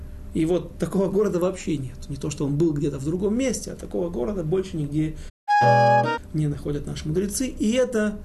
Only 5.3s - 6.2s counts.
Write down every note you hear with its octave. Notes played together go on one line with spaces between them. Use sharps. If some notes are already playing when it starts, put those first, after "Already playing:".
G#5
B2 G#3 D5
D#4 A#4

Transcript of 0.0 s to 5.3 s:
И вот такого города вообще нет. Не то, что он был где-то в другом месте, а такого города больше нигде